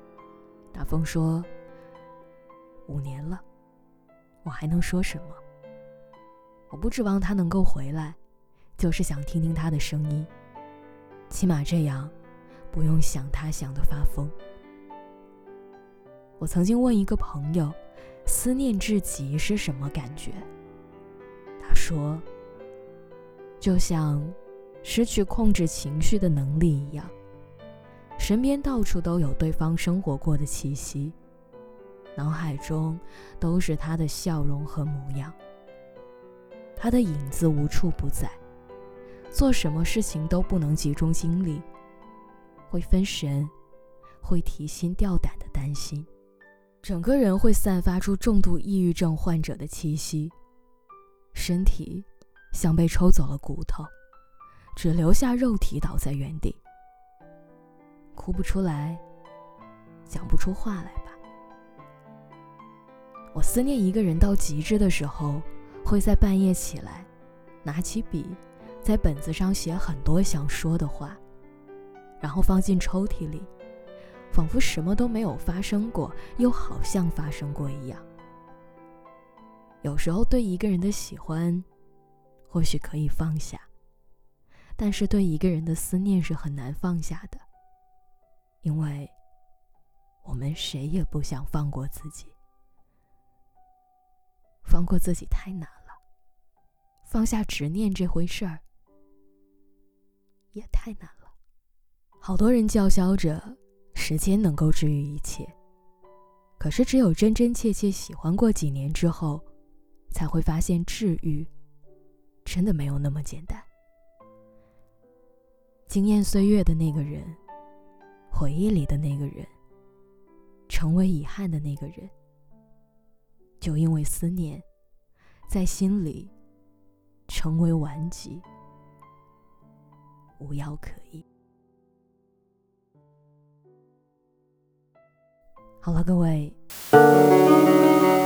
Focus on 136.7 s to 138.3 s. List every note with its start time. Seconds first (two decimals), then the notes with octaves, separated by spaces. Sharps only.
136.93 D3 A#3
137.11 F#3
137.29 F#3
137.46 D#4
137.65 F#3
137.82 D#4
138.00 F#3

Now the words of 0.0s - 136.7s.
大风说：“五年了，我还能说什么？我不指望他能够回来，就是想听听他的声音，起码这样，不用想他想的发疯。”我曾经问一个朋友：“思念至极是什么感觉？”他说：“就像……”失去控制情绪的能力一样，身边到处都有对方生活过的气息，脑海中都是他的笑容和模样，他的影子无处不在，做什么事情都不能集中精力，会分神，会提心吊胆的担心，整个人会散发出重度抑郁症患者的气息，身体像被抽走了骨头。只留下肉体倒在原地，哭不出来，讲不出话来吧。我思念一个人到极致的时候，会在半夜起来，拿起笔，在本子上写很多想说的话，然后放进抽屉里，仿佛什么都没有发生过，又好像发生过一样。有时候对一个人的喜欢，或许可以放下。但是对一个人的思念是很难放下的，因为我们谁也不想放过自己，放过自己太难了，放下执念这回事儿也太难了。好多人叫嚣着时间能够治愈一切，可是只有真真切切喜欢过几年之后，才会发现治愈真的没有那么简单。惊艳岁月的那个人，回忆里的那个人，成为遗憾的那个人，就因为思念，在心里成为顽疾，无药可医。好了，各位，